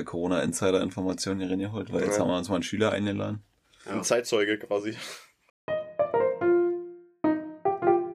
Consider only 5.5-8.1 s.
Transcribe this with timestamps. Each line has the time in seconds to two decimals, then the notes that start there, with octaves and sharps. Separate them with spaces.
5.68 D#5
5.99 D5
6.14 A#4
6.20 C5
6.41 F4
7.24 D#4
7.65 G4
7.82 F4
7.87 G4